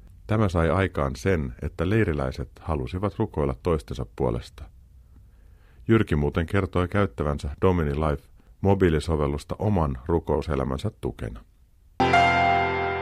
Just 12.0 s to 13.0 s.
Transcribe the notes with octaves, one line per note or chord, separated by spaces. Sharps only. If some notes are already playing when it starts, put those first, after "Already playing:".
Already playing: F1 F2 C3 G5
F5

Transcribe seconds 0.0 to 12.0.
Tämä sai aikaan sen, että leiriläiset halusivat rukoilla toistensa puolesta. Jyrki muuten kertoi käyttävänsä Domini Life mobiilisovellusta oman rukouselämänsä tukena.